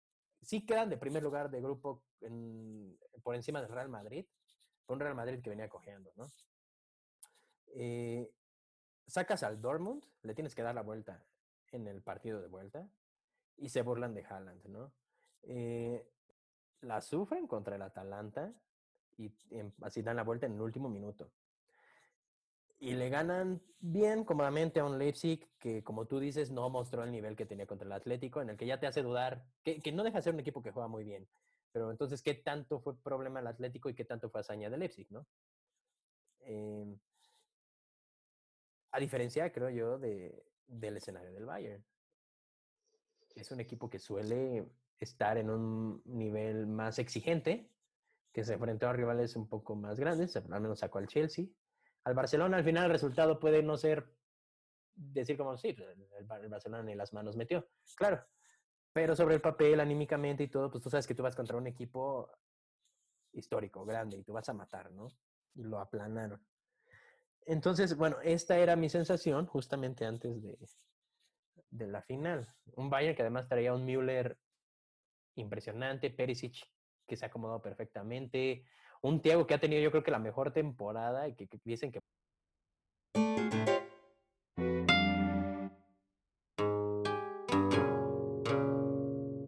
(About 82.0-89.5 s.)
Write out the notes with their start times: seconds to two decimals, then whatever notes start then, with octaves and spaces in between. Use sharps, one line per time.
83.15 A3 D5
83.37 F4 F#4 G#4
83.51 A2 C3 A3 D4
83.66 F4 G4 C5 C#5 D#5 F5
84.58 F2 F#4 B4
84.89 G3 D4 F5
86.58 G#2
87.05 G4 G#5
87.48 G2 B3
87.71 F#2 A#2 C#3 G#5
88.45 A#2 C#3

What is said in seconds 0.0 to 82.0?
sí quedan de primer lugar de grupo por encima del Real Madrid, fue un Real Madrid que venía cojeando, ¿no? Eh, sacas al Dortmund, le tienes que dar la vuelta en el partido de vuelta y se burlan de Haaland, ¿no? Eh, la sufren contra el Atalanta y em, así dan la vuelta en el último minuto. Y le ganan bien, cómodamente a un Leipzig que, como tú dices, no mostró el nivel que tenía contra el Atlético, en el que ya te hace dudar, que, no deja de ser un equipo que juega muy bien. Pero entonces, ¿qué tanto fue problema el Atlético y qué tanto fue hazaña de Leipzig, no? Em, a diferencia, creo yo, de, del escenario del Bayern. Es un equipo que suele estar en un nivel más exigente, que se enfrentó a rivales un poco más grandes, al menos sacó al Chelsea. Al Barcelona al final el resultado puede no ser decir como sí, pues, el, Barcelona ni las manos metió, claro, pero sobre el papel, anímicamente y todo, pues tú sabes que tú vas contra un equipo histórico, grande, y tú vas a matar, ¿no? Y lo aplanaron. Entonces, bueno, esta era mi sensación justamente antes de, de la final. Un Bayern que además traía un Müller impresionante, Perisic que se ha acomodado perfectamente, un Thiago que ha tenido yo creo que la mejor temporada y que, dicen que